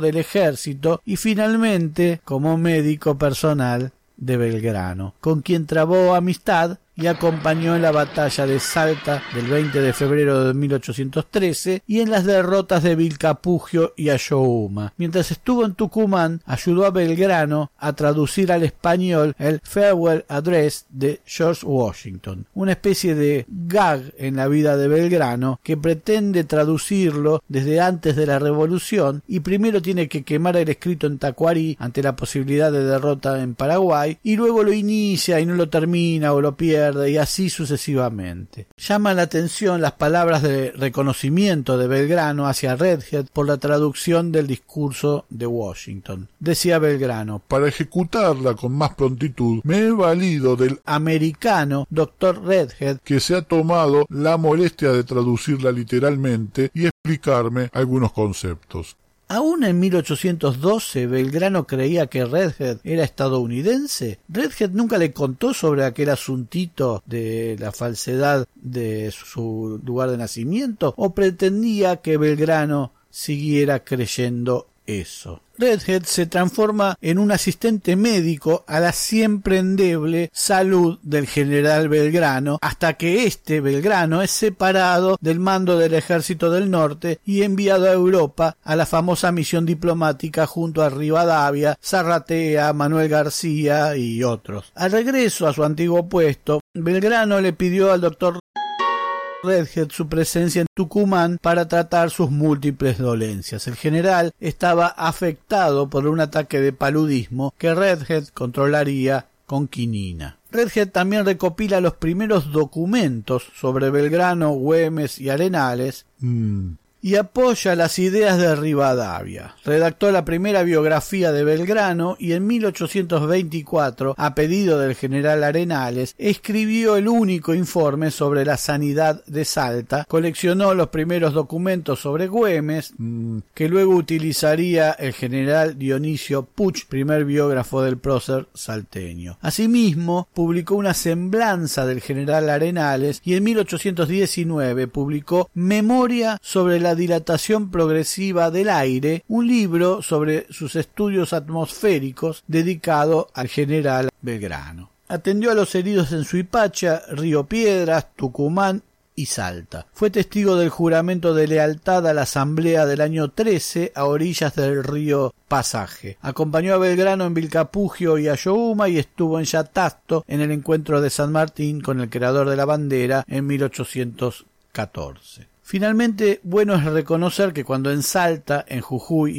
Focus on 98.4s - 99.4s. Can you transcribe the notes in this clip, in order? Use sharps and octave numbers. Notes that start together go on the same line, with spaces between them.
G#5
A#4 B4 C#5 C#6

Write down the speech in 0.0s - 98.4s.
del ejército y finalmente como médico personal de Belgrano, con quien trabó amistad y acompañó en la batalla de Salta del 20 de febrero de 1813 y en las derrotas de Vilcapugio y Ayohuma. Mientras estuvo en Tucumán, ayudó a Belgrano a traducir al español el Farewell Address de George Washington, una especie de gag en la vida de Belgrano que pretende traducirlo desde antes de la revolución y primero tiene que quemar el escrito en Tacuarí ante la posibilidad de derrota en Paraguay y luego lo inicia y no lo termina o lo pierde y así sucesivamente. Llama la atención las palabras de reconocimiento de Belgrano hacia Redhead por la traducción del discurso de Washington. Decía Belgrano, Para ejecutarla con más prontitud, me he valido del americano Dr. Redhead que se ha tomado la molestia de traducirla literalmente y explicarme algunos conceptos. Aún en 1812 Belgrano creía que Redhead era estadounidense. Redhead nunca le contó sobre aquel asuntito de la falsedad de su lugar de nacimiento o pretendía que Belgrano siguiera creyendo eso. Redhead se transforma en un asistente médico a la siempre endeble salud del general Belgrano, hasta que este Belgrano es separado del mando del ejército del norte y enviado a Europa a la famosa misión diplomática junto a Rivadavia, Zarratea, Manuel García y otros. Al regreso a su antiguo puesto, Belgrano le pidió al doctor